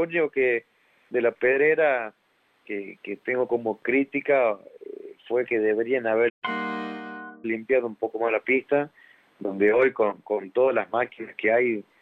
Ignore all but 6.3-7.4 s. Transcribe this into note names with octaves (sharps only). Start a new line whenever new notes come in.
G3 A#3 D#4 F#5 C6